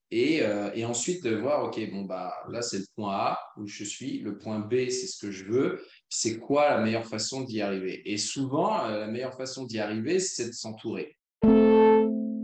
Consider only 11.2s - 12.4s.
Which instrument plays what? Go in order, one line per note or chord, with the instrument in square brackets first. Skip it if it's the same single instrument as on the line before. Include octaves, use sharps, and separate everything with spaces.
[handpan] A3 C4 [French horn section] A4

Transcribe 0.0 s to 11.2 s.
Et, euh, et, ensuite de voir, OK, bon, bah, là, c'est le point A où je suis. Le point B, c'est ce que je veux. C'est quoi la meilleure façon d'y arriver? Et souvent, la meilleure façon d'y arriver, c'est de s'entourer.